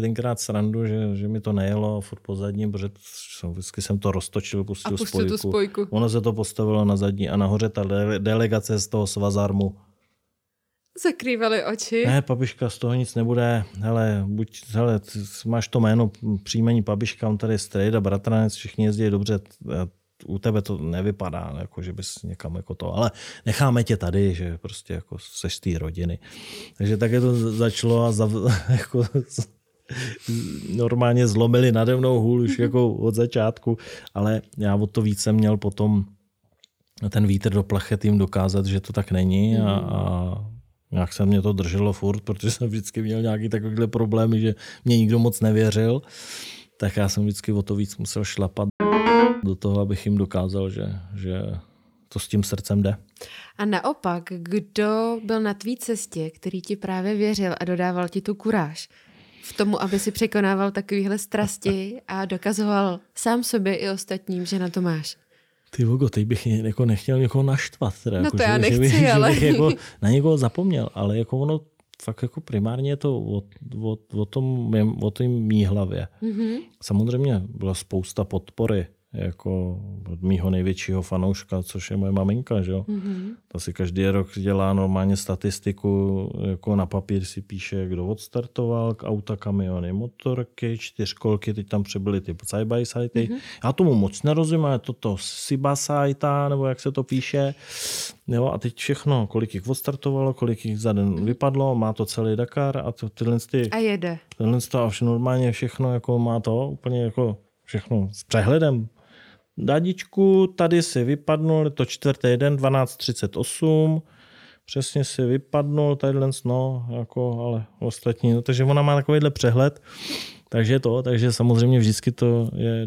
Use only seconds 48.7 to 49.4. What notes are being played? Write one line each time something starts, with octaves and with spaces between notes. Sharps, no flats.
G#3
A3
A#3
B3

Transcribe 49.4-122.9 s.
do toho, abych jim dokázal, že, že to s tím srdcem jde. A naopak, kdo byl na tvý cestě, který ti právě věřil a dodával ti tu kuráž v tomu, aby si překonával takovéhle strasti a dokazoval sám sobě i ostatním, že na to máš? Ty vogo, teď bych jako nechtěl někoho naštvat. Teda, no jako, to že, já nechci, že bych, ale... Že bych jako na někoho zapomněl, ale jako ono fakt jako primárně je to o, o, o tom, o tom mý hlavě. Mm-hmm. Samozřejmě byla spousta podpory jako od mýho největšího fanouška, což je moje maminka, že jo. Mm-hmm. Ta si každý rok dělá normálně statistiku, jako na papír si píše, kdo odstartoval, k auta, kamiony, motorky, čtyřkolky, teď tam přibyly ty side by side. Mm-hmm. Já tomu moc nerozumím, ale toto Sibasajta, nebo jak se to píše. Jo, a teď všechno, kolik jich odstartovalo, kolik jich za den vypadlo, má to celý Dakar a to, tyhle ty, a jede. Tyhle to a normálně všechno jako má to úplně jako všechno s přehledem dadičku, tady si vypadnul, to čtvrtý den, 12.38, přesně si vypadnul, tadyhle, no, jako, ale ostatní, no, takže ona má takovýhle přehled, takže to, takže samozřejmě vždycky to je